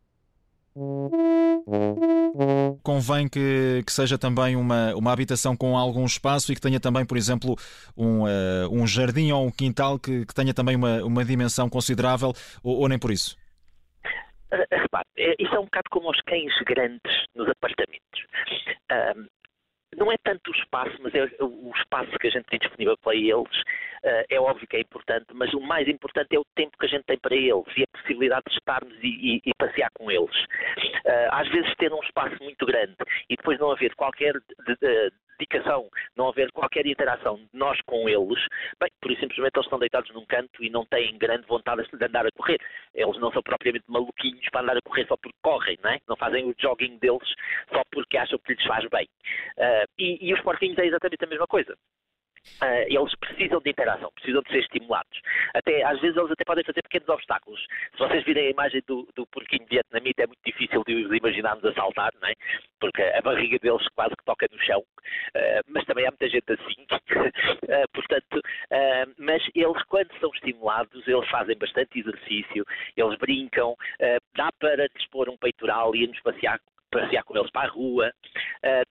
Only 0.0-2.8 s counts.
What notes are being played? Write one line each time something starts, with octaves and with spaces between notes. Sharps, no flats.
C#3
E4
G#2
E4
C#3